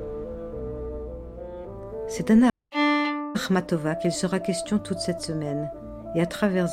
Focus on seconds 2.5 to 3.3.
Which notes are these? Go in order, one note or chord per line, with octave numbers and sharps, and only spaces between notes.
D4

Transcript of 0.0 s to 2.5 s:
C'est d'Anna